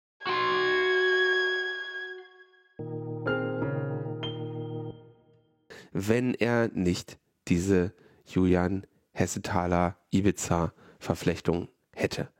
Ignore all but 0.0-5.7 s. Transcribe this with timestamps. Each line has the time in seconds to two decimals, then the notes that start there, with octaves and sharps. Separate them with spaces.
0.27 F#4 C6 G#6
2.79 A#2 D#3
3.26 C4 G#4 F6
3.62 C#3
4.23 G7